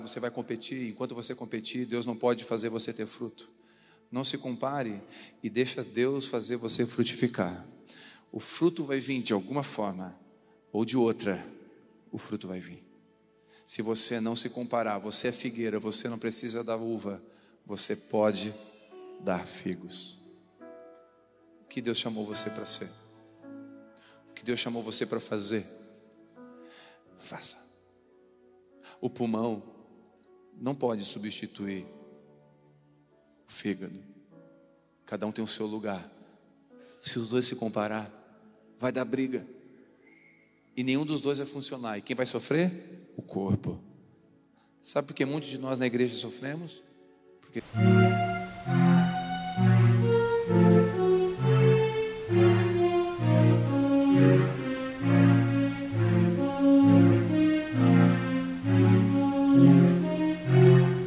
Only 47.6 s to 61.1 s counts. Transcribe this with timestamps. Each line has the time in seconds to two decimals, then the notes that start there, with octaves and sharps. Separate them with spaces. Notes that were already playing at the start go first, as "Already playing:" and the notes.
47.72 A2 F#3 F5
48.64 C3 F3 F#5
49.55 A#2 F#3
50.00 A#4
50.45 A2 F3 A4
50.91 F#4
51.35 C3 F#3 A4
52.26 A2 F#3 F4
52.72 F4
53.17 A#2 F3 D#4
53.63 C#4
54.08 C3 D#3 F#3
54.54 C4
54.99 A#2 F3 C#4
55.44 C#4
55.90 A2 F3
56.35 C#4
56.81 A2 F3
57.26 D#4
57.71 A#2 F3 C4
58.61 A2 F#3 C#4
59.07 C#4
59.52 C3 F3
59.99 D#4
60.43 C3 F3 F#4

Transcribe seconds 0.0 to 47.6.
você vai competir. Enquanto você competir, Deus não pode fazer você ter fruto. Não se compare e deixa Deus fazer você frutificar. O fruto vai vir de alguma forma ou de outra. O fruto vai vir. Se você não se comparar, você é figueira, você não precisa da uva, você pode dar figos. O que Deus chamou você para ser? O que Deus chamou você para fazer? Faça. O pulmão não pode substituir o fígado. Cada um tem o seu lugar. Se os dois se comparar, vai dar briga. E nenhum dos dois vai funcionar. E quem vai sofrer? O corpo. Sabe por que muitos de nós na igreja sofremos? Porque